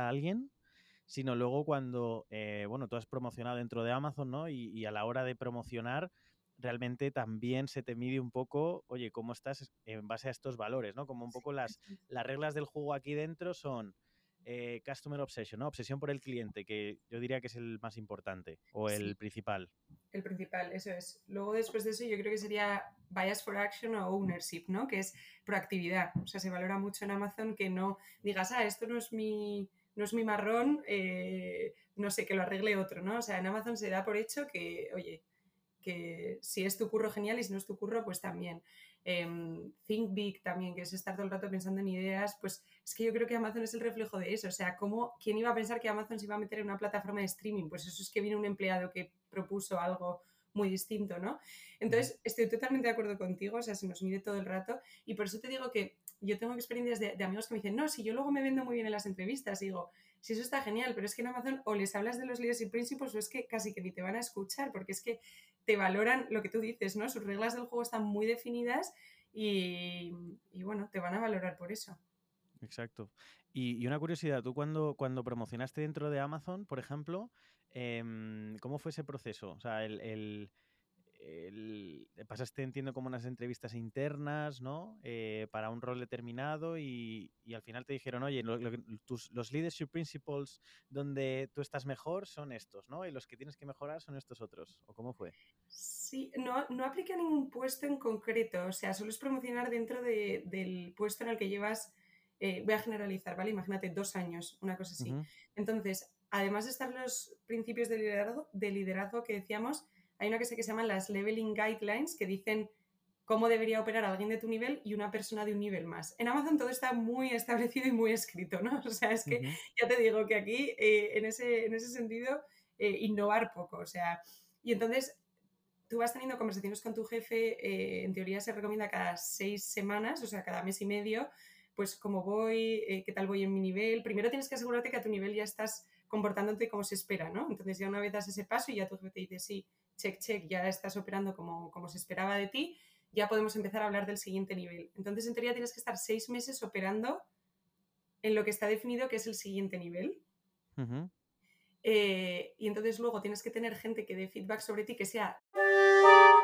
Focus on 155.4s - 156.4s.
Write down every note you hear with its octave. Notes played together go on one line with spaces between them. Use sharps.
G4 D5
G#4 D5 A#5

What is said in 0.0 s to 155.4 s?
a alguien, sino luego cuando, eh, bueno, tú has promocionado dentro de Amazon, ¿no? Y, a la hora de promocionar, realmente también se te mide un poco, oye, cómo estás en base a estos valores, ¿no? Como un poco las, las reglas del juego aquí dentro son eh, Customer Obsession, ¿no? Obsesión por el cliente, que yo diría que es el más importante o el principal. El principal, eso es. Luego después de eso yo creo que sería Bias for Action o Ownership, ¿no? Que es proactividad. O sea, se valora mucho en Amazon que no digas, ah, esto no es mi, no es mi marrón, eh, no sé, que lo arregle otro, ¿no? O sea, en Amazon se da por hecho que, oye, que si es tu curro genial y si no es tu curro, pues también. Em, think Big también, que es estar todo el rato pensando en ideas, pues es que yo creo que Amazon es el reflejo de eso. O sea, ¿cómo, ¿quién iba a pensar que Amazon se iba a meter en una plataforma de streaming? Pues eso es que viene un empleado que propuso algo muy distinto, ¿no? Entonces, estoy totalmente de acuerdo contigo, o sea, se nos mide todo el rato y por eso te digo que yo tengo experiencias de, amigos que me dicen, no, si yo luego me vendo muy bien en las entrevistas, digo, si eso está genial, pero es que en Amazon o les hablas de los leaders y principios o es que casi que ni te van a escuchar, porque es que te valoran lo que tú dices, ¿no? Sus reglas del juego están muy definidas y, bueno, te van a valorar por eso. Exacto. Y, una curiosidad, tú cuando, cuando promocionaste dentro de Amazon, por ejemplo, em, ¿cómo fue ese proceso? O sea, el el, pasaste, entiendo, como unas entrevistas internas, ¿no? Eh, para un rol determinado y, al final te dijeron, oye, tus, los leadership principles donde tú estás mejor son estos, ¿no? Y los que tienes que mejorar son estos otros. ¿O cómo fue? Sí, no, no aplica ningún puesto en concreto, o sea, solo es promocionar dentro del puesto en el que llevas, eh, voy a generalizar, ¿vale? Imagínate dos años, una cosa así. Entonces, además de estar los principios de liderazgo, de liderazgo que decíamos, hay una que sé que se llaman las leveling guidelines que dicen cómo debería operar alguien de tu nivel y una persona de un nivel más. En Amazon todo está muy establecido y muy escrito, ¿no? O sea, es que ya te digo que aquí, eh, en, ese, en ese sentido, eh, innovar poco. O sea, y entonces tú vas teniendo conversaciones con tu jefe, eh, en teoría se recomienda cada seis semanas, o sea, cada mes y medio, pues cómo voy, qué tal voy en mi nivel. Primero tienes que asegurarte que a tu nivel ya estás comportándote como se espera, ¿no? Entonces ya una vez das ese paso y ya tu jefe te dice, sí, check, check, ya estás operando como, como se esperaba de ti, ya podemos empezar a hablar del siguiente nivel. Entonces, en teoría, tienes que estar seis meses operando en lo que está definido que es el siguiente nivel. Eh, y entonces luego tienes que tener gente que dé feedback sobre ti que sea